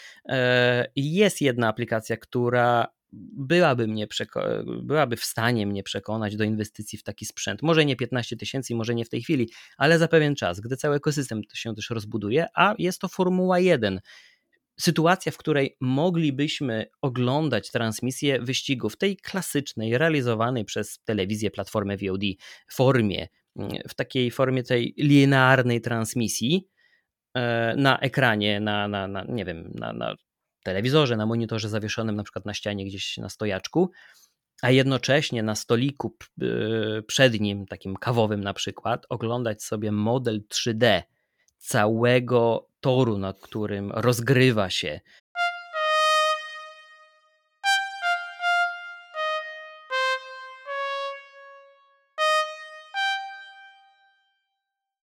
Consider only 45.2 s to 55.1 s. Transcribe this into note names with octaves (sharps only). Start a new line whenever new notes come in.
F5
D#5
G5
F5
F5
D#5
C5
C#5
D#5
G5